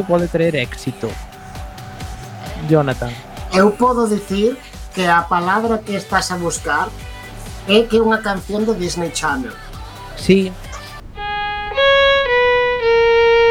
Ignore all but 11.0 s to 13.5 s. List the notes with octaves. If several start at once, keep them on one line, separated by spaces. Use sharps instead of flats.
G#4
C#5
B4
A#4